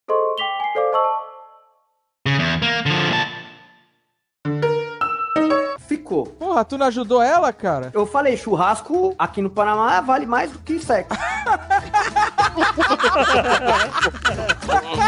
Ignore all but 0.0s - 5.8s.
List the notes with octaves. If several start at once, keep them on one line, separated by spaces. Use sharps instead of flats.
G#4 A4 C5 D#5 C6 C#6
G5 D6 B6 F7 G7
G#5 C7
A4 C5 D5 F5 D6
C5 D#5 A5 C#6 E6 F#7
A5
C#3
E2
A#3
D3 F3
A#2 A5
D3
A#4
E6
D#4
C#5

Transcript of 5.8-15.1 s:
Ficou. Porra, tu não ajudou ela, cara? Eu falei, churrasco aqui no Panamá vale mais do que sexo.